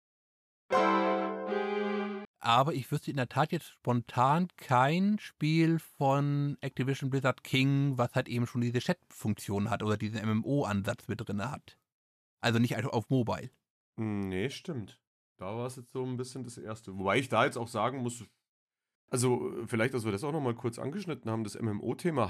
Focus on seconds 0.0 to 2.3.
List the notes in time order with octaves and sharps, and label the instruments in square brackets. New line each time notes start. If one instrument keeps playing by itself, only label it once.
[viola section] G3 E4 A4 [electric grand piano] C5 F#5 C6
[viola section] G#3 G4 G#4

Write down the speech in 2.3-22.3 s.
Aber ich wüsste in der Tat jetzt spontan kein Spiel von Activision Blizzard King, was halt eben schon diese Chat-Funktion hat oder diesen MMO-Ansatz mit drin hat. Also nicht auf Mobile. Nee, stimmt. Da war es jetzt so ein bisschen das Erste. Wobei ich da jetzt auch sagen muss, also vielleicht, dass wir das auch nochmal kurz angeschnitten haben, das MMO-Thema.